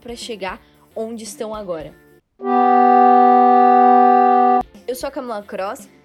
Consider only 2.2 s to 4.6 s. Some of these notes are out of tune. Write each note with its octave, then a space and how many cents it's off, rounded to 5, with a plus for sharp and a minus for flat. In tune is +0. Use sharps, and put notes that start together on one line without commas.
B3 +0 G4 +0